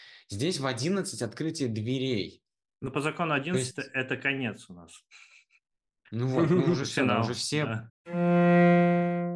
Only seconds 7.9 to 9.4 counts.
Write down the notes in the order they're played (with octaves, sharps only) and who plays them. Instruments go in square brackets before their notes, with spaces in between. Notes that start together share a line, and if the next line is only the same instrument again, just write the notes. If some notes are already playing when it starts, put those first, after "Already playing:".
[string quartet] F3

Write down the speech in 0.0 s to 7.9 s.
Здесь в 11 открытие дверей. Ну, по закону 11 есть... это конец у нас. Ну вот, ну уже все, да, уже все да.